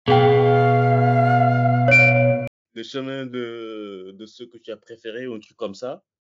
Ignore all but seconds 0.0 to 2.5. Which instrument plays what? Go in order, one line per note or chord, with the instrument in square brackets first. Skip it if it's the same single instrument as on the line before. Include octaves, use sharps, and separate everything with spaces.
[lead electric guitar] B2 B3 [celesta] G#4 G5 [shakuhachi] F5
[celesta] C#5 D7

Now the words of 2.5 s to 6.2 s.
le chemin de de ce que tu as préféré ou un truc comme ça.